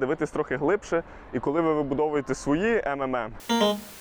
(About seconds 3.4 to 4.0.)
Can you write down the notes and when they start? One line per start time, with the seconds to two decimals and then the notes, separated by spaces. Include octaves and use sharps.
3.50 A#3
3.61 G#3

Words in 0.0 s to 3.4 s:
дивитись трохи глибше. І коли ви вибудовуєте свої МММ,